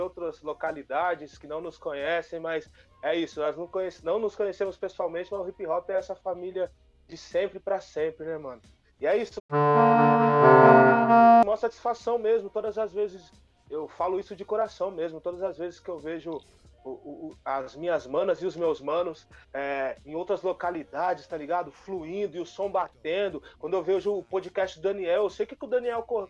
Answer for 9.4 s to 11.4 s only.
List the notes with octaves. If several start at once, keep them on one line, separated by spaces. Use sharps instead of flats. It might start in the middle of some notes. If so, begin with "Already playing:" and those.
D3
A#3
D3
D3
C3
A#3
A#3
A#3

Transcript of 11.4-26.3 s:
mostra satisfação mesmo. Todas as vezes eu falo isso de coração mesmo. Todas as vezes que eu vejo o, o, as minhas manas e os meus manos é, em outras localidades, tá ligado? Fluindo e o som batendo. Quando eu vejo o podcast do Daniel, eu sei que, o Daniel